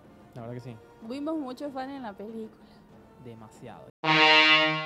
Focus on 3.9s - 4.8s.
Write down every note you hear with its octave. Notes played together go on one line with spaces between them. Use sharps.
D#3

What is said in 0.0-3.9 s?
La verdad que sí, Vimos muchos fans en la película. demasiado.